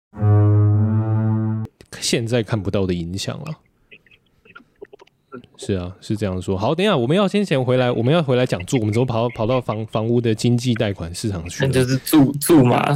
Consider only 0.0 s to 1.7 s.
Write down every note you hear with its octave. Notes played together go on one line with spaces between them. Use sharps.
G#2
A2